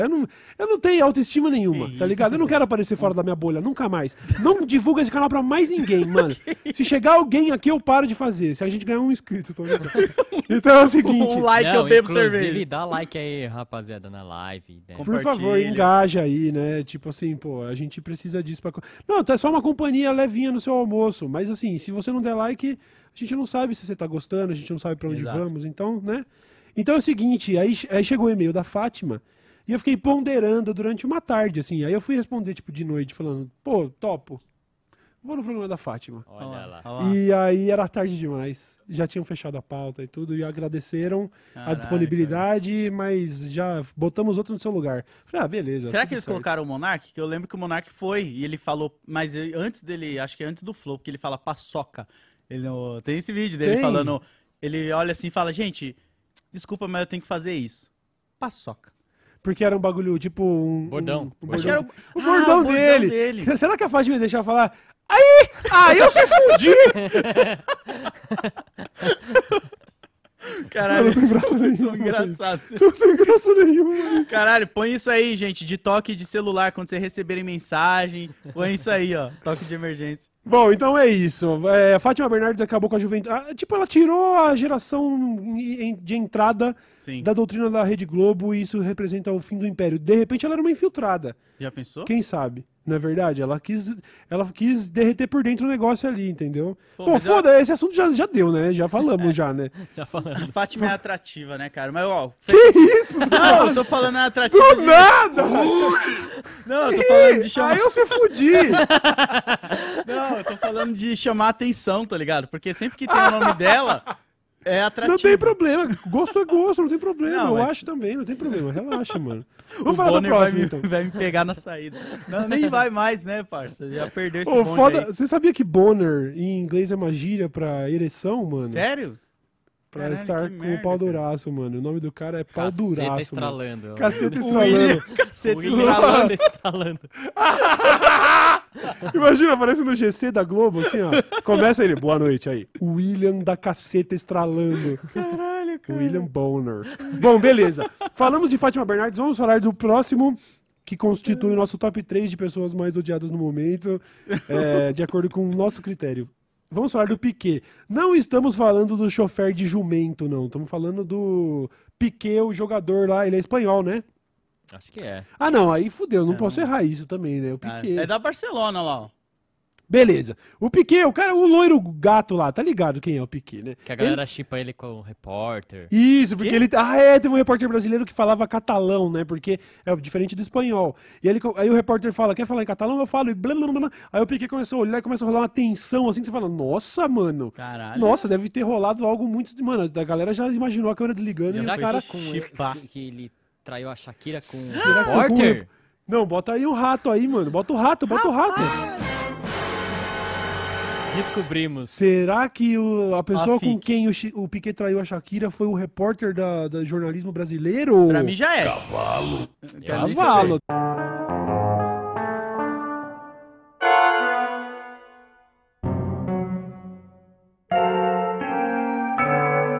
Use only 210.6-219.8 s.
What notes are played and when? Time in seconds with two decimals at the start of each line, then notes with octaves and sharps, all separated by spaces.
210.69 D3
210.97 D#4
211.29 F2
211.47 G#2
211.79 G#4
212.16 A3
212.59 D4
213.81 F4 A4 A#4 C#5 F#5
214.20 B3
215.83 F#2 C3 G3
216.28 F#3
217.71 F#3 F#4 A4 A#4 C5 F5 A5
218.41 A#3 C#4 C5 G5
219.18 D3 B3 B4 C#5 G5 E6 C#7